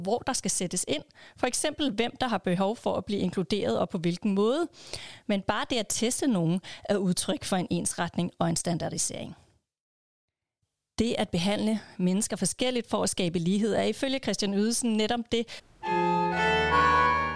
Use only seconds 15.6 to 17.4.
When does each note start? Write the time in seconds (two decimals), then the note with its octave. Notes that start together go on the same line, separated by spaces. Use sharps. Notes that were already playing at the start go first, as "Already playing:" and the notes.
15.83 F3 G#4 A5
16.32 D#2 A4 E5 F#5
16.71 D4 A#4 B4 C#5 G#5 C#6